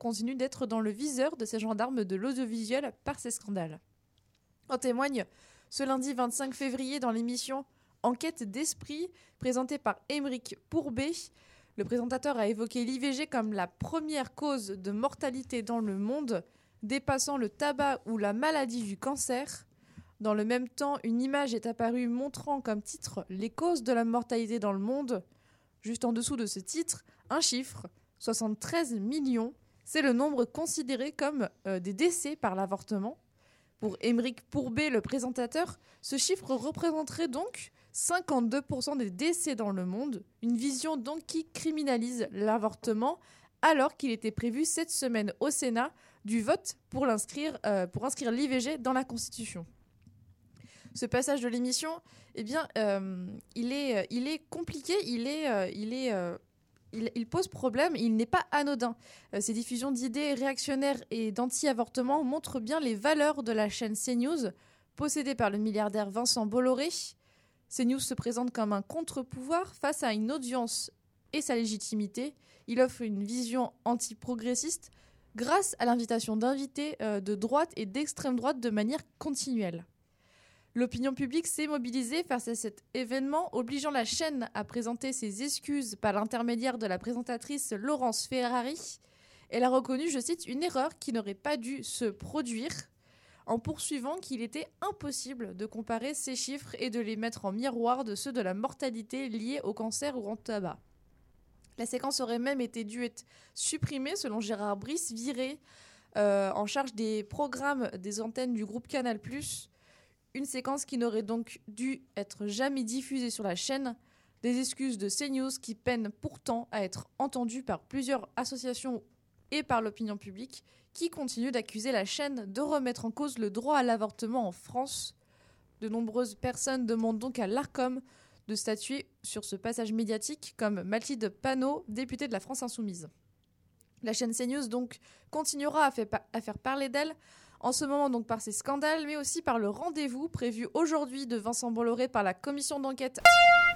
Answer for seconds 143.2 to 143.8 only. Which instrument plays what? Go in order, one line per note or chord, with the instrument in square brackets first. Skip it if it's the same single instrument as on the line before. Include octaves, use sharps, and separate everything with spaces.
[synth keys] F5